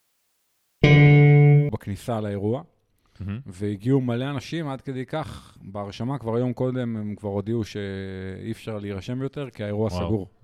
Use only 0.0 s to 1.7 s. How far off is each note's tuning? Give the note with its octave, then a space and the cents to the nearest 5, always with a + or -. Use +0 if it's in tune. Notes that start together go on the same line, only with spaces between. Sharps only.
D3 -15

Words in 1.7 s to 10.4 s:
בכניסה לאירוע. מהמם. והגיעו מלא אנשים עד כדי כך, בהרשמה כבר יום קודם הם כבר הודיעו שאי אפשר להירשם יותר, כי האירוע וואו. סגור.